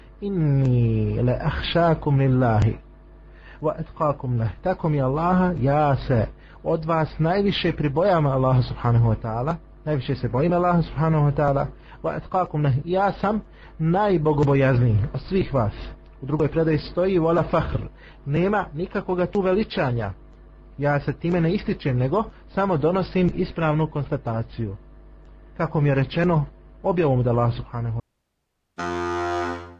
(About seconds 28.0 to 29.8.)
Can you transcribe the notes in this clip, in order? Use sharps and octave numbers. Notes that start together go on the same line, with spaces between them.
F2 F3